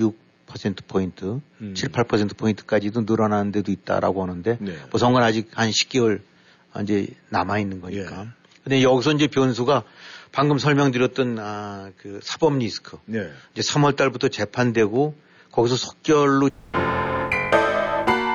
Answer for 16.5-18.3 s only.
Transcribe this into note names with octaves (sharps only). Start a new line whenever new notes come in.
F1 F#2 F3 C5
F#1 B6 C7 D7
G#1 E4 A4 D5 D#5 G6
A#3 F#4 A5 B5 F#6 C7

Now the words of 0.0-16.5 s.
6%포인트, 음. 7, 8%포인트까지도 늘어나는 데도 있다라고 하는데 네. 뭐 선거는 아직 한 10개월 이제 남아있는 거니까. 예. 근데 여기서 이제 변수가 방금 설명드렸던 아, 그 사법 리스크. 네. 이제 3월 달부터 재판되고 거기서 속결로